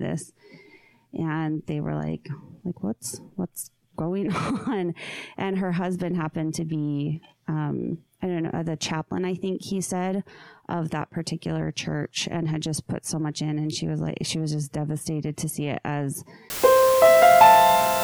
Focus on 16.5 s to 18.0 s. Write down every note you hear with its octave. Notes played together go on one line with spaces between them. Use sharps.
C5
E5
F5
A5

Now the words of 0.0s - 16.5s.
this, and they were like, like what's what's going on? And her husband happened to be um, I don't know, the chaplain, I think he said, of that particular church and had just put so much in. And she was like, she was just devastated to see it as,